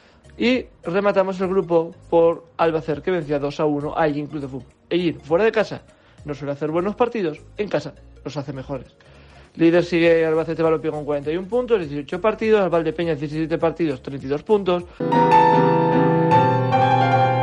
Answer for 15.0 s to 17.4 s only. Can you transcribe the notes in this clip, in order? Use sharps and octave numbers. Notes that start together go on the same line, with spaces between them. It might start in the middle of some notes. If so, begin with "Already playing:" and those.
Already playing: C#3 E3 G3 B3
C#3 E3 G3 B3 A#5
A5
C#3 E3 G3 B3
C#3 E3 G3 B3
B2 G3 C4 A5
B2 G3 C4 G5
G#5
G5
F5
B2 G3 C4 G5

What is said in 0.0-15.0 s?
Y rematamos el grupo por Albacer, que vencía 2 a 1 a Ellín Club de Fútbol. Fuera de casa, no suele hacer buenos partidos, en casa los hace mejores. Líder sigue Albacete Balompié con 41 puntos, 18 partidos, Valdepeña 17 partidos, 32 puntos,